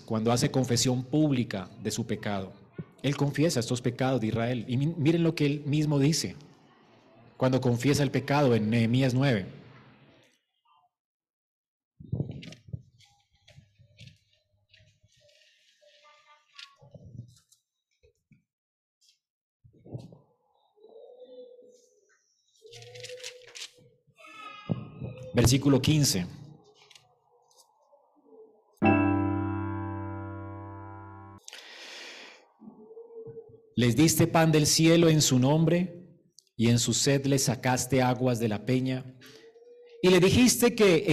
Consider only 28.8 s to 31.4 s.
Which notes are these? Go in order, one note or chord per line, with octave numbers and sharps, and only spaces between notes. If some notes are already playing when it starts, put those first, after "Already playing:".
G2 E4 G5 E7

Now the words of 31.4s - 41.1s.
Les diste pan del cielo en su nombre, y en su sed les sacaste aguas de la peña. Y le dijiste que